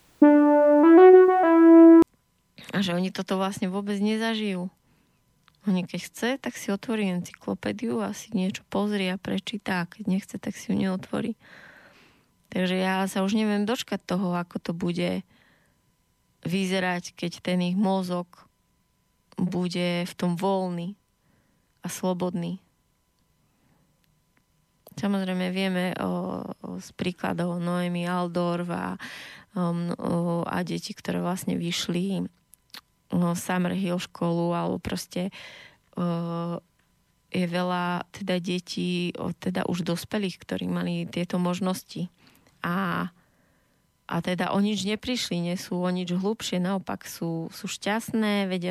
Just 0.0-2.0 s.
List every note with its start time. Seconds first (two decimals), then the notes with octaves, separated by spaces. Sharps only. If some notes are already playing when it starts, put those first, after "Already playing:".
0.22 D4
0.83 E4
0.97 F#4
1.13 F#4
1.28 F#4
1.43 E4